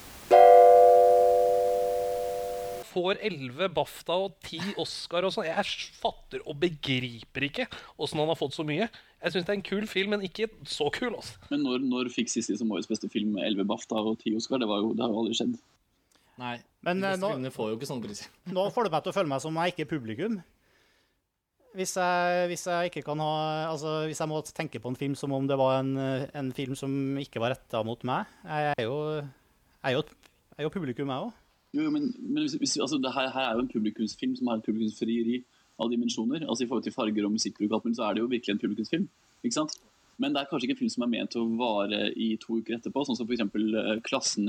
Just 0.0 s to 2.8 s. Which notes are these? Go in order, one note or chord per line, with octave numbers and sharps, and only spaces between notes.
F#4 B4 D5 F5 F#5